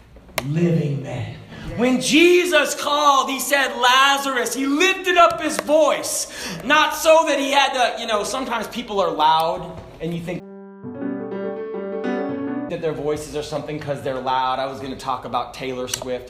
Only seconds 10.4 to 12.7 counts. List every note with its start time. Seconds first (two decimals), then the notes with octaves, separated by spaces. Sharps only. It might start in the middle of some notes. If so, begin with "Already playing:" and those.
Already playing: G3
10.83 B2 A3
10.95 C#4
11.01 G3 B3
11.19 A3
11.31 G3
11.44 A3
11.56 A3
11.74 G3
11.92 A3
12.04 G3 B3
12.16 A3 C#4
12.29 B2 A3 C#4
12.47 B3 D4